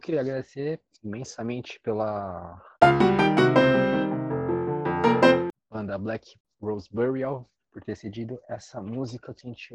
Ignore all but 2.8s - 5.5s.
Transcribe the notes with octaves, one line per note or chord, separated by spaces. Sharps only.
C#2 F4 F5
G3 F#4 F#5
D#3 G4 G5
C3 F#4 F#5
C#2 C4 C5
G3
D#3
C3
F1
F3
D3
F2
F1 A#3 A#4
F3 C4 C5